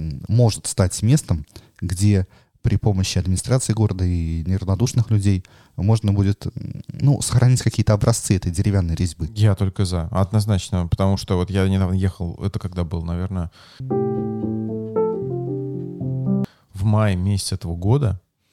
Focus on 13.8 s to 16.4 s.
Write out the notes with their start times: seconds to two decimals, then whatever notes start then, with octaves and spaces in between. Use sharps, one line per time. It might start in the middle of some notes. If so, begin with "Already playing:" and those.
Already playing: C3
13.90 A2 G4
14.17 A2
14.43 A2
14.69 A3
14.95 F3 A4
15.13 G4
15.21 C3
15.30 F4
15.47 D4 G4
15.73 F3
16.01 C3
16.26 G3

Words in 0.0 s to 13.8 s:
может стать местом, где при помощи администрации города и неравнодушных людей можно будет, ну, сохранить какие-то образцы этой деревянной резьбы. Я только за, однозначно, потому что вот я недавно ехал, это когда был, наверное,